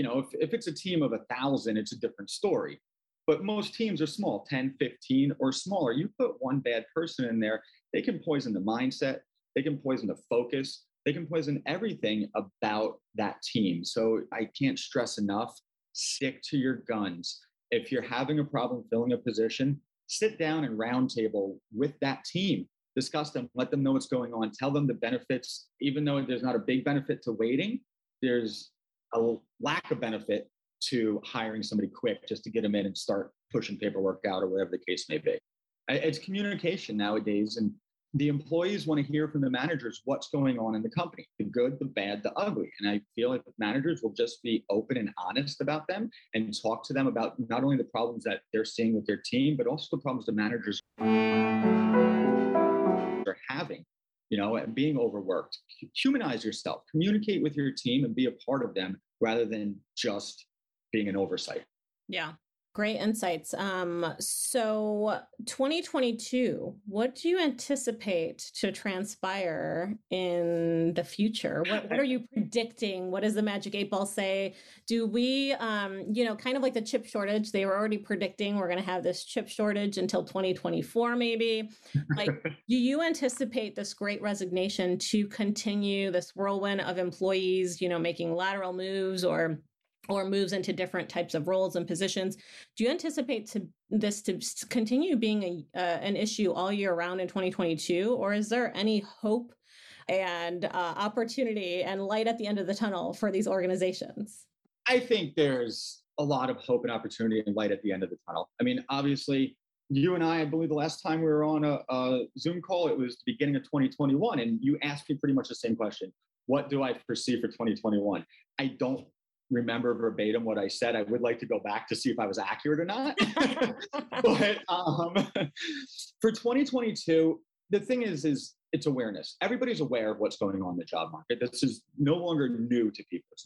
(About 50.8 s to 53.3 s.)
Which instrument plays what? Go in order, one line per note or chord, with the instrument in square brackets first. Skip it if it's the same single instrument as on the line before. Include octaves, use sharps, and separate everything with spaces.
[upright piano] A2 [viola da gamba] A3
[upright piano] A2
[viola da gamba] F#3 [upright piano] A3
[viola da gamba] F#3 [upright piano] B4
[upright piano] C3
[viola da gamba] G3 [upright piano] E4
[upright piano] F#3 [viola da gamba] A3